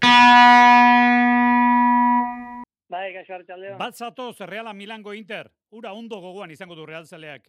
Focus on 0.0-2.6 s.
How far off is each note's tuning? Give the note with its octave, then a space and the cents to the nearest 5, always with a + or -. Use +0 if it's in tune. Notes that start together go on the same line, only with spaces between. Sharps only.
B3 -25